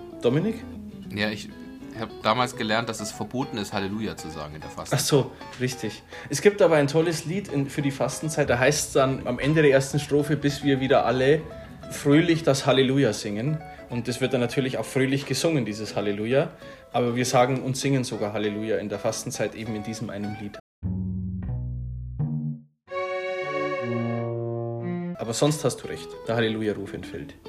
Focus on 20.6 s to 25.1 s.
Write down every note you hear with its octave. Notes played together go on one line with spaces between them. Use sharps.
D#1 G2 F#3
B1 B2
D3 D#3 A#3
F#4 C#5
D3
A#2
F3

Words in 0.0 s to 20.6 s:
Dominik? Ja, ich habe damals gelernt, dass es verboten ist, Halleluja zu sagen in der Fastenzeit. Ach so, richtig. Es gibt aber ein tolles Lied in, für die Fastenzeit, da heißt es dann am Ende der ersten Strophe, bis wir wieder alle fröhlich das Halleluja singen. Und das wird dann natürlich auch fröhlich gesungen, dieses Halleluja. Aber wir sagen und singen sogar Halleluja in der Fastenzeit eben in diesem einen Lied.